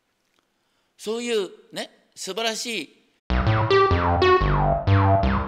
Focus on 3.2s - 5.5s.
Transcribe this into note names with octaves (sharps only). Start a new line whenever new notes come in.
B1
A2
G4
F2
F#4
G1
G2
C2